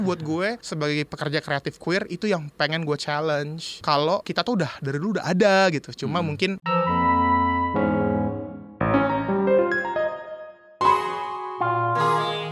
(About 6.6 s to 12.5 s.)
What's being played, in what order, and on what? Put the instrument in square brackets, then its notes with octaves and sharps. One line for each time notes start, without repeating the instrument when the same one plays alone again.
[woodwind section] E3 F3 [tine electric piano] A#5 E6
[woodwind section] F2 A#3 B5
[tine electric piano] E2 G#2 C#4
[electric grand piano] A1
C#4
A#5
G3
C5
F4
G#6
A#5
D#5
[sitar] F#4 G#4 [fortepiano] B5 C6
[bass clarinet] A#2 [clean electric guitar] F4
[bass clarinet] D#3 [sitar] A#3 G#4
[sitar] G#3